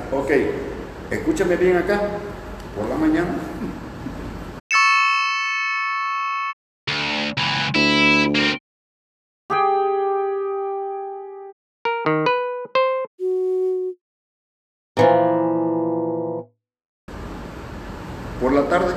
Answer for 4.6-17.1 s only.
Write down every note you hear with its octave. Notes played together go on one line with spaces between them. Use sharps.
C#6 E6 A6 C#7 E7
D2
C#2 E3
D2 E4
A#3 C4
G4 G#4 G5
A#4
D#3
B4
C5
F#4
A#2 E3 F3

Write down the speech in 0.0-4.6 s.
Ok, escúchame bien acá. Por la mañana,